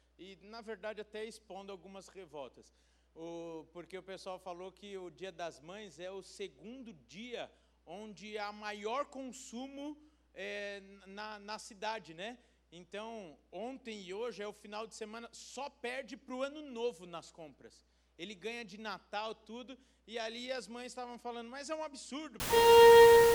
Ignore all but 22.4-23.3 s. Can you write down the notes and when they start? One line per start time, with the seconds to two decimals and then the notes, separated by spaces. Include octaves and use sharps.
22.51 A#4